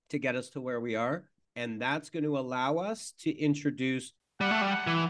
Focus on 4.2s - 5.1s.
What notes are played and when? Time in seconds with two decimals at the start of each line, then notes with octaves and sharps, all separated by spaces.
4.41 G3 F#5
4.51 A3
4.61 G3
4.72 F#5
4.87 E3